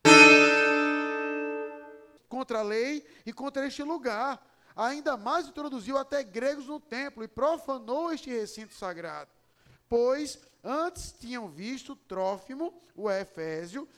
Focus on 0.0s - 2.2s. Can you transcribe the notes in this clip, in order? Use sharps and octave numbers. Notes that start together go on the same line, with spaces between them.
D4 D#4 A4